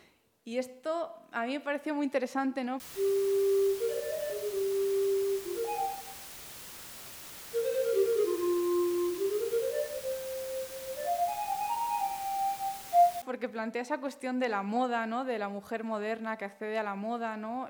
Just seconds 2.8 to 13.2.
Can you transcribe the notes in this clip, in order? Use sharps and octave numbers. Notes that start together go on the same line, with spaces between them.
G4
A#4
D5
C5
D5
D#5
D5
G#4
G#4
G4
F4
A#4
G#5
G5
A#4
C5
C5
A#4
G4
A#4
G#4
F4
F4
F4
G4
G#4
A#4
G#4
A#4
C5
D5
C5
C5
C5
D5
F5
F5
G#5
G#5
G5
G#5
A#5
A#5
G#5
G5
F5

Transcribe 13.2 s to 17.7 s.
Porque plantea esa cuestión de la moda, ¿no? De la mujer moderna que accede a la moda, ¿no?